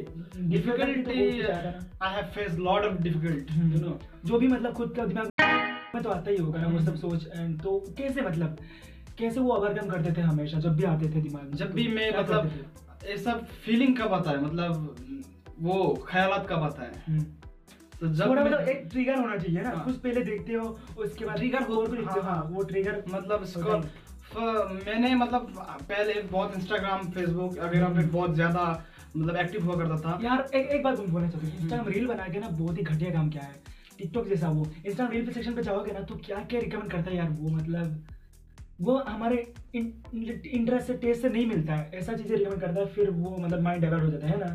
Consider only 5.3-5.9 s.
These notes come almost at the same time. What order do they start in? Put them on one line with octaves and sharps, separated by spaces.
D#4 G#4 B3